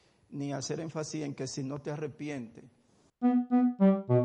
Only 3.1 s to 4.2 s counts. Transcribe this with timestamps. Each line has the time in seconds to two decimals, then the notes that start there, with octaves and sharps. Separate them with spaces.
3.23 B3
3.52 B3
3.81 G3
4.09 B2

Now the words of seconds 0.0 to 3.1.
ni hacer énfasis en que si no te arrepientes,